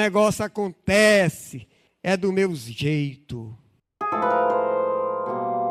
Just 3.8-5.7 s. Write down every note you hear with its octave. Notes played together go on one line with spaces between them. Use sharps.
G#4
A2 F3 G#3 A4
B4
A#4
C5
B2 G3 A#3